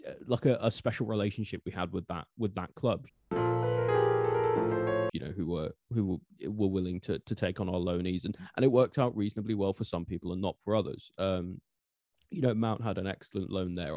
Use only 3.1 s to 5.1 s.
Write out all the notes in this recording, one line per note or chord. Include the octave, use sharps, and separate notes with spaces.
A#2 F3 A4
B4
A#4
G#4
G4
A4
A#4
A4
A2 F3 A4
C5
C#5